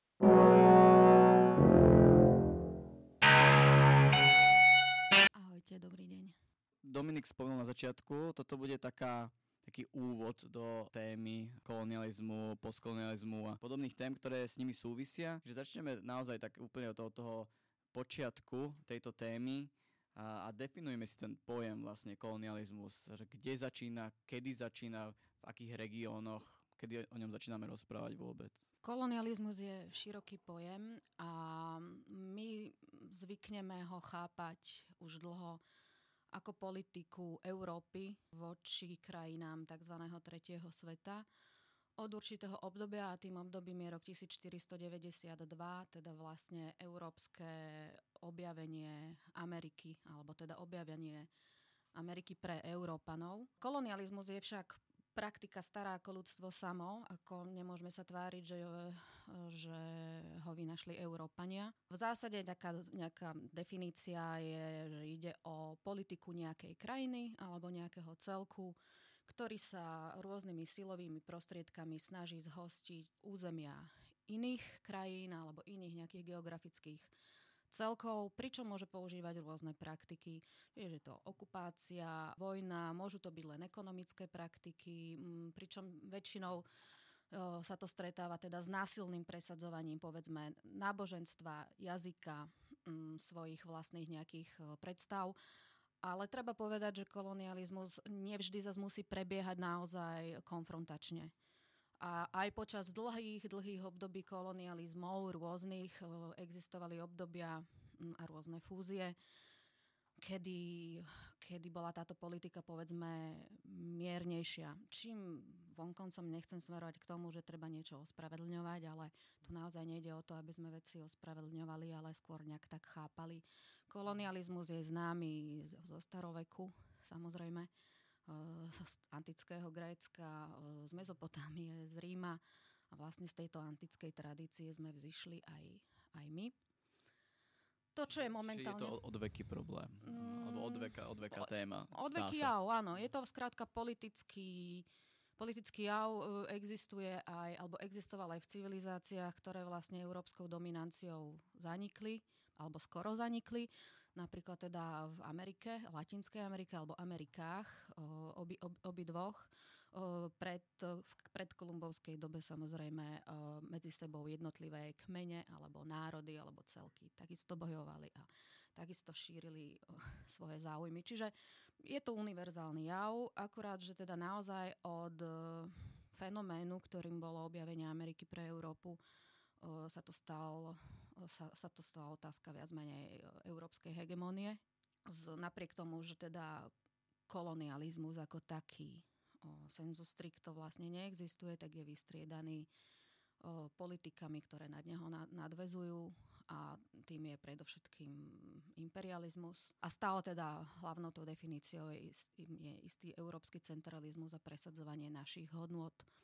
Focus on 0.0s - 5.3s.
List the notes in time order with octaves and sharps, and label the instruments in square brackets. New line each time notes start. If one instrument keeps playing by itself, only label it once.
[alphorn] B2 [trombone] F#3 [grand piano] G#3
[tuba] F1 [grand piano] D2
[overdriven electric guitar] C#2
F#5
G3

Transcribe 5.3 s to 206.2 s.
Ahojte, dobrý deň. Dominik spomenul na začiatku, toto bude taká taký úvod do témy kolonializmu, postkolonializmu a podobných tém, ktoré s nimi súvisia. Že začneme naozaj tak úplne od toho, toho počiatku tejto témy a, a definujeme si ten pojem vlastne kolonializmus, že kde začína, kedy začína, v akých regiónoch, kedy o ňom začíname rozprávať vôbec? Kolonializmus je široký pojem a my zvykneme ho chápať už dlho ako politiku Európy voči krajinám tzv. tretieho sveta od určitého obdobia a tým obdobím je rok 1492, teda vlastne európske objavenie Ameriky, alebo teda objavenie Ameriky pre Európanov. Kolonializmus je však praktika stará ako ľudstvo samo, ako nemôžeme sa tváriť, že, že ho vynašli Európania. V zásade taká nejaká definícia je, že ide o politiku nejakej krajiny alebo nejakého celku, ktorý sa rôznymi silovými prostriedkami snaží zhostiť územia iných krajín alebo iných nejakých geografických celkov, pričom môže používať rôzne praktiky. Je to okupácia, vojna, môžu to byť len ekonomické praktiky, pričom väčšinou sa to stretáva teda s násilným presadzovaním povedzme náboženstva, jazyka, svojich vlastných nejakých predstav. Ale treba povedať, že kolonializmus nevždy zase musí prebiehať naozaj konfrontačne. A aj počas dlhých, dlhých období kolonializmov rôznych existovali obdobia a rôzne fúzie. kedy, kedy bola táto politika povedzme miernejšia. Čím vonkoncom nechcem smerovať k tomu, že treba niečo ospravedlňovať, ale tu naozaj nejde o to, aby sme veci ospravedlňovali, ale skôr nejak tak chápali. Kolonializmus je známy zo staroveku, samozrejme, z antického Grécka, z Mezopotámie, z Ríma a vlastne z tejto antickej tradície sme vzýšli aj, aj my to, čo je momentálne... Čiže je to odveky problém, mm, alebo odveka, odveka téma. Odveky jav, áno. Je to skrátka politický, politický jav, e, existuje aj, alebo existoval aj v civilizáciách, ktoré vlastne európskou dominanciou zanikli, alebo skoro zanikli. Napríklad teda v Amerike, Latinskej Amerike alebo Amerikách, obi, obi, obi dvoch pred, v predkolumbovskej dobe samozrejme medzi sebou jednotlivé kmene alebo národy alebo celky takisto bojovali a takisto šírili svoje záujmy. Čiže je to univerzálny jav, akurát, že teda naozaj od fenoménu, ktorým bolo objavenie Ameriky pre Európu, sa to, stal, sa, sa to stala otázka viac menej európskej hegemónie. Z, napriek tomu, že teda kolonializmus ako taký senzu stricto vlastne neexistuje, tak je vystriedaný politikami, ktoré nad neho nadvezujú a tým je predovšetkým imperializmus. A stále teda hlavnou tou definíciou je, je istý európsky centralizmus a presadzovanie našich hodnôt,